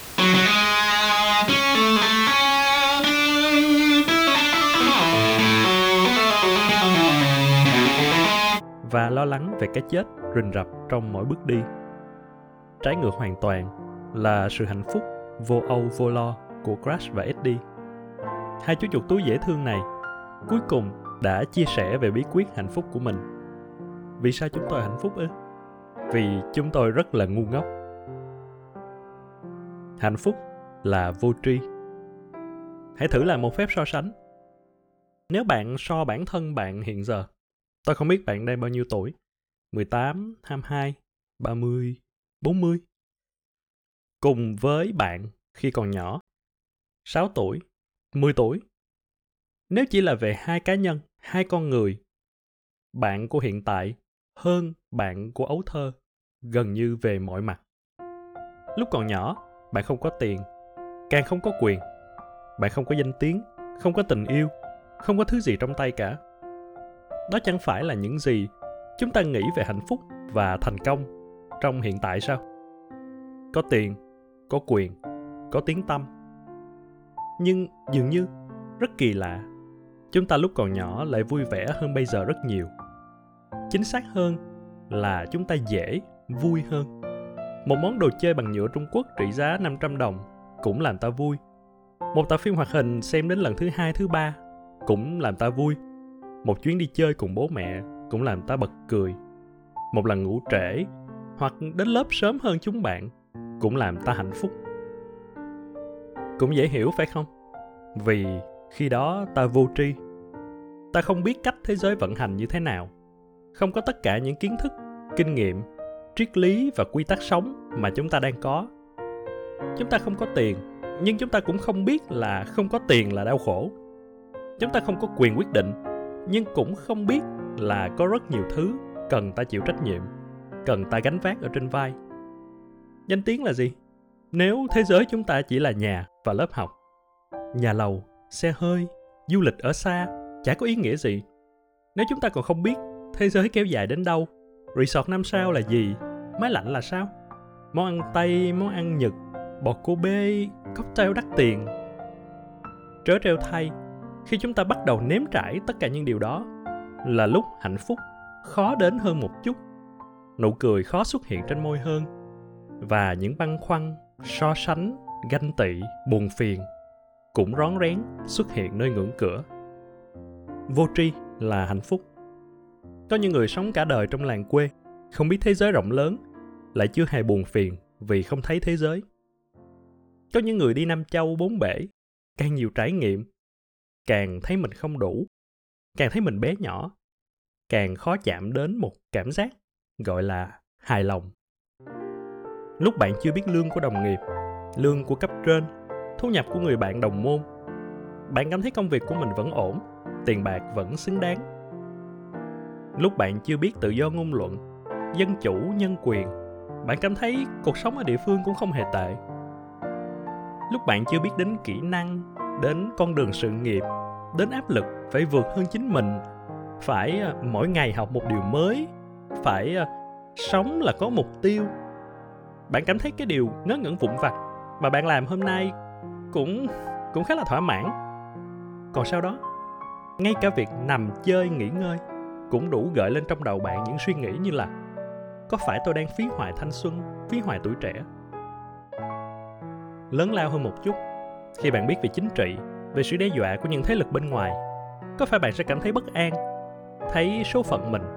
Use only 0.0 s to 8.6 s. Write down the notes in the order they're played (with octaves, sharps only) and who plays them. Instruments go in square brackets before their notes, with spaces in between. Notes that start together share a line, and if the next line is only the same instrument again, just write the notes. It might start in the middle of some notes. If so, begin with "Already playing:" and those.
[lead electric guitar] F#3
F#3
G#3
C#4
A3
G#3
A3
C#4
D4
E4
C#4
D4
E4
D4
E4
B3
C#4
E3
A2
A2
F#3
B3
A3
G#3
F#3
G#3
G#3
F#3
E3
D3
C#3
C#3
B2
C#3
D3
E3
G#3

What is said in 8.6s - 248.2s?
và lo lắng về cái chết rình rập trong mỗi bước đi. Trái ngược hoàn toàn là sự hạnh phúc vô âu vô lo của crash và eddie. Hai chú chuột túi dễ thương này cuối cùng đã chia sẻ về bí quyết hạnh phúc của mình. Vì sao chúng tôi hạnh phúc ư? Vì chúng tôi rất là ngu ngốc. Hạnh phúc là vô tri. Hãy thử làm một phép so sánh. Nếu bạn so bản thân bạn hiện giờ, tôi không biết bạn đang bao nhiêu tuổi, 18, 22, 30, 40. Cùng với bạn khi còn nhỏ, 6 tuổi, 10 tuổi. Nếu chỉ là về hai cá nhân, hai con người, bạn của hiện tại hơn bạn của ấu thơ, gần như về mọi mặt. Lúc còn nhỏ, bạn không có tiền, càng không có quyền bạn không có danh tiếng, không có tình yêu, không có thứ gì trong tay cả. Đó chẳng phải là những gì chúng ta nghĩ về hạnh phúc và thành công trong hiện tại sao? Có tiền, có quyền, có tiếng tâm nhưng dường như rất kỳ lạ, chúng ta lúc còn nhỏ lại vui vẻ hơn bây giờ rất nhiều. Chính xác hơn là chúng ta dễ vui hơn. Một món đồ chơi bằng nhựa Trung Quốc trị giá 500 đồng cũng làm ta vui một tập phim hoạt hình xem đến lần thứ hai, thứ ba cũng làm ta vui. Một chuyến đi chơi cùng bố mẹ cũng làm ta bật cười. Một lần ngủ trễ hoặc đến lớp sớm hơn chúng bạn cũng làm ta hạnh phúc. Cũng dễ hiểu, phải không? Vì khi đó ta vô tri. Ta không biết cách thế giới vận hành như thế nào. Không có tất cả những kiến thức, kinh nghiệm, triết lý và quy tắc sống mà chúng ta đang có. Chúng ta không có tiền nhưng chúng ta cũng không biết là không có tiền là đau khổ. Chúng ta không có quyền quyết định, nhưng cũng không biết là có rất nhiều thứ cần ta chịu trách nhiệm, cần ta gánh vác ở trên vai. Danh tiếng là gì? Nếu thế giới chúng ta chỉ là nhà và lớp học, nhà lầu, xe hơi, du lịch ở xa, chả có ý nghĩa gì. Nếu chúng ta còn không biết thế giới kéo dài đến đâu, resort năm sao là gì máy lạnh là sao? Món ăn tây, món ăn nhật, bò cô bê cocktail đắt tiền. Trớ trêu thay, khi chúng ta bắt đầu nếm trải tất cả những điều đó, là lúc hạnh phúc khó đến hơn một chút. Nụ cười khó xuất hiện trên môi hơn, và những băn khoăn, so sánh, ganh tị, buồn phiền cũng rón rén xuất hiện nơi ngưỡng cửa. Vô tri là hạnh phúc. Có những người sống cả đời trong làng quê, không biết thế giới rộng lớn, lại chưa hề buồn phiền vì không thấy thế giới có những người đi năm châu bốn bể, càng nhiều trải nghiệm, càng thấy mình không đủ, càng thấy mình bé nhỏ, càng khó chạm đến một cảm giác, gọi là hài lòng. Lúc bạn chưa biết lương của đồng nghiệp, lương của cấp trên, thu nhập của người bạn đồng môn, bạn cảm thấy công việc của mình vẫn ổn, tiền bạc vẫn xứng đáng. Lúc bạn chưa biết tự do ngôn luận, dân chủ, nhân quyền, bạn cảm thấy cuộc sống ở địa phương cũng không hề tệ lúc bạn chưa biết đến kỹ năng, đến con đường sự nghiệp, đến áp lực phải vượt hơn chính mình. Phải à, mỗi ngày học một điều mới, phải à, sống là có mục tiêu. Bạn cảm thấy cái điều ngớ ngẩn vụn vặt mà bạn làm hôm nay cũng cũng khá là thỏa mãn. Còn sau đó, ngay cả việc nằm chơi nghỉ ngơi cũng đủ gợi lên trong đầu bạn những suy nghĩ như là, có phải tôi đang phí hoài thanh xuân, phí hoài tuổi trẻ? Lớn lao hơn một chút. Khi bạn biết về chính trị, về sự đe dọa của những thế lực bên ngoài, có phải bạn sẽ cảm thấy bất an, thấy số phận mình